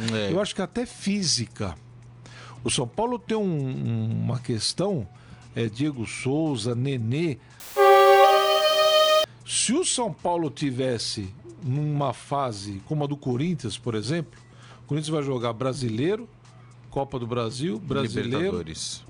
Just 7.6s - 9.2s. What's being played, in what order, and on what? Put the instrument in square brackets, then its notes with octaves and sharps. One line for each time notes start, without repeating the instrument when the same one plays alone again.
[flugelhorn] G4 [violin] C#5
[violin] D#5